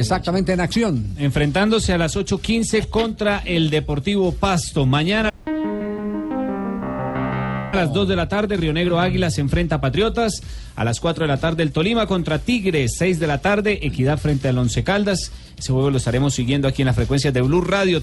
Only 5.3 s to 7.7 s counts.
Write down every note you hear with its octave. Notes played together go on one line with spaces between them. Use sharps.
D#4
G#3
G#3
G#3
D#4
C4
G3
A#3
C2
C3
C2
C2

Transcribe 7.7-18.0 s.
a las 2 de la tarde, Río Negro Águila se enfrenta a Patriotas. A las 4 de la tarde, el Tolima contra Tigres. 6 de la tarde, Equidad frente al Once Caldas. Ese juego lo estaremos siguiendo aquí en la frecuencia de Blue Radio.